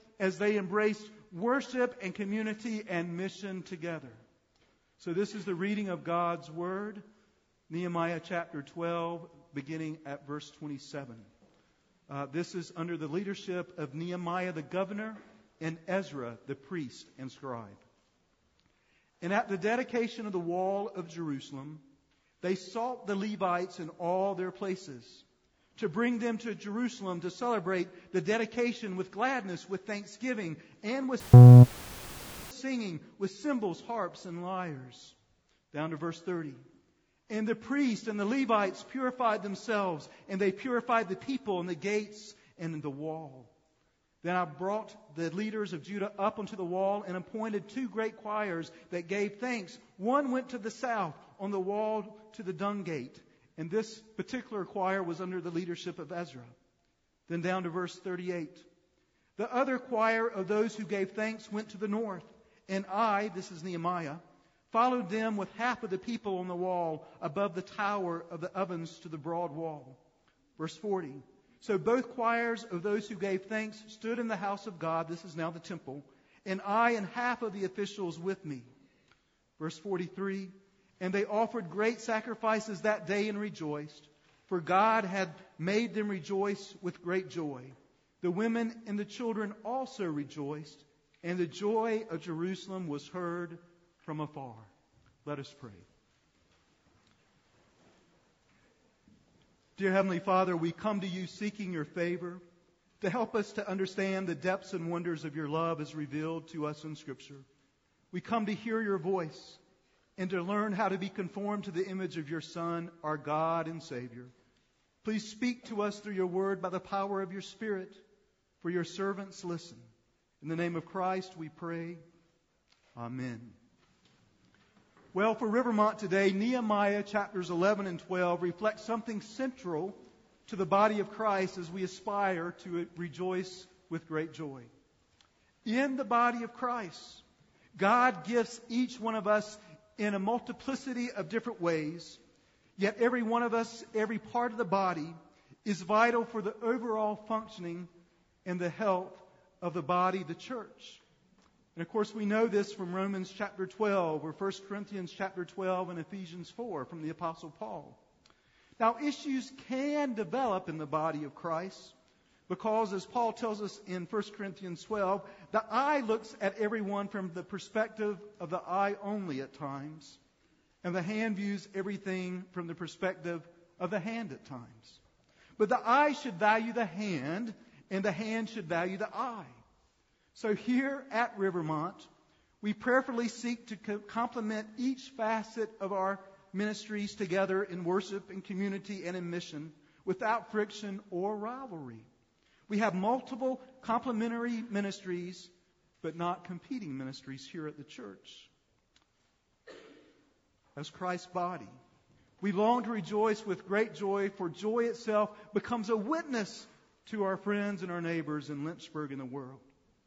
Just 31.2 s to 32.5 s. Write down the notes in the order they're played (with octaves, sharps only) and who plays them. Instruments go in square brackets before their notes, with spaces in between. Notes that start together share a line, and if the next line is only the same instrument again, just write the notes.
[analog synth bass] B2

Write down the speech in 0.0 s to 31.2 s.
as they embraced worship and community and mission together. So this is the reading of God's Word, Nehemiah chapter 12, beginning at verse 27. Uh, this is under the leadership of Nehemiah the governor and Ezra the priest and scribe. And at the dedication of the wall of Jerusalem, they sought the Levites in all their places to bring them to Jerusalem to celebrate the dedication with gladness, with thanksgiving, and with